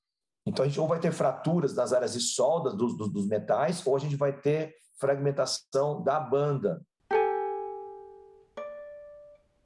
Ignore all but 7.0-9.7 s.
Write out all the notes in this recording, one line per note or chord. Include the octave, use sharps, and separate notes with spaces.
G4 A4 G#5
D5